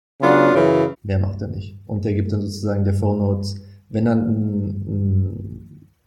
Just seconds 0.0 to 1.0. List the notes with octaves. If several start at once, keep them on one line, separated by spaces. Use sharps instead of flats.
C#3 F#3 B3 D4 F4
F#2 C#3 E3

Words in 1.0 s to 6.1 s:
Mehr macht er nicht. Und der gibt dann sozusagen der Phone Node, wenn er ein,